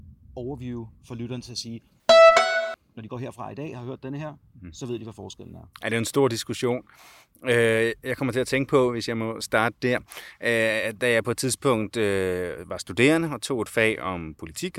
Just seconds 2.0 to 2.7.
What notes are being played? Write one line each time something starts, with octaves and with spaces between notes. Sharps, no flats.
E5
F#5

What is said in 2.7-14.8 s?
når de går herfra i dag og har hørt denne her, mm. så ved de, hvad forskellen er. Ja, det er en stor diskussion. Øh, jeg kommer til at tænke på, hvis jeg må starte der, øh, da jeg på et tidspunkt øh, var studerende og tog et fag om politik,